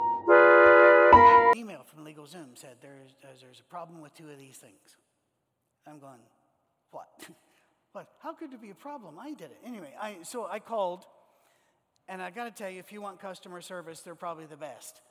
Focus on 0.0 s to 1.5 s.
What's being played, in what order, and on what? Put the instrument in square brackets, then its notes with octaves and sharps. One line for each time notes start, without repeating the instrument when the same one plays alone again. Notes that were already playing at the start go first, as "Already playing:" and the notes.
Already playing: [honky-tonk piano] A#5
[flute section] F4 G#4 B4 D5
[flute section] A#4 F5 A#5 [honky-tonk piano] B5